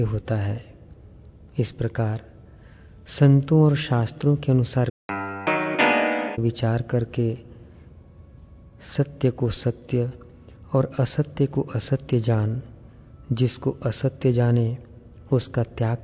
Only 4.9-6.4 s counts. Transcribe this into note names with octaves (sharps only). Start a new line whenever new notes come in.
G2
D#3 F#3 D#4
G#3 A#3 B3 D4 D#4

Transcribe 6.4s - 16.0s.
विचार करके सत्य को सत्य और असत्य को असत्य जान, जिसको असत्य जाने उसका त्याग